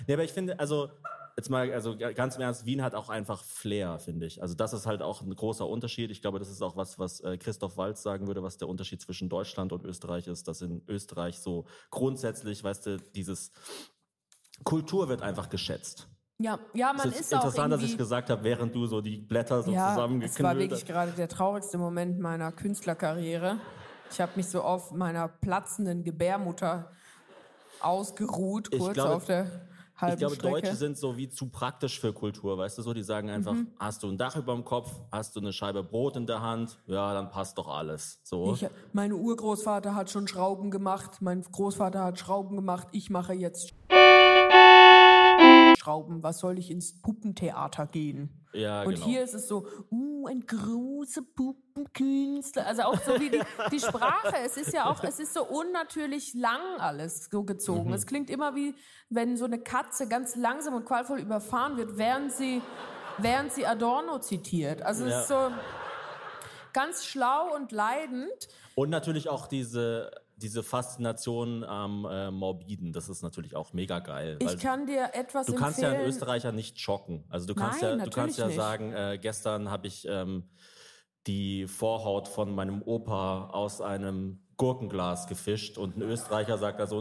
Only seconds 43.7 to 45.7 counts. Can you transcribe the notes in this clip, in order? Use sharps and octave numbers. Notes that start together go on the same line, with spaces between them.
F#4 D5
F#4 A5
C4 E4